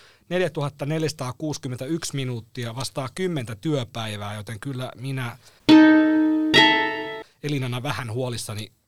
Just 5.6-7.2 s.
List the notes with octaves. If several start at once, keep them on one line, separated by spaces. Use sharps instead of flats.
D#4 A4
A4 E5 A#5